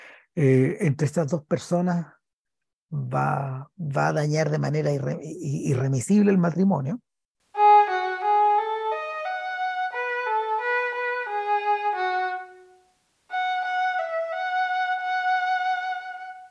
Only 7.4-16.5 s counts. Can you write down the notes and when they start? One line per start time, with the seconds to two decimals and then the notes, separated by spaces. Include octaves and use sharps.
7.56 G#4
7.90 F#4
8.24 G#4
8.58 A4
8.91 D#5
9.25 F#5
9.93 B4
10.27 A4
10.61 B4
10.95 B4
11.29 G#4
11.95 F#4
13.31 F#5
13.65 F#5
13.98 E5
14.32 F#5
15.01 F#5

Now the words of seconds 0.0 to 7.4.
eh, entre estas dos personas va, va a dañar de manera irremisible el matrimonio